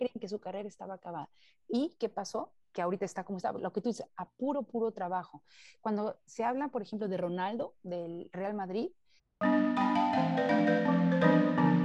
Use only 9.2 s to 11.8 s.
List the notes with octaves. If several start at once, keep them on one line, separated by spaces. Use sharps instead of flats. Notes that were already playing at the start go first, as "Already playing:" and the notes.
G3 B3 D4
G3 B3 D4 G5 B5
F5 A5
E3 A3 C4 E5 G5
B4 D5
F3 A3 D4 D5 F5
B4 D5
F3 C4
C5
E3 G3 B3 D4 B4 D5
D3 F3 B3 D4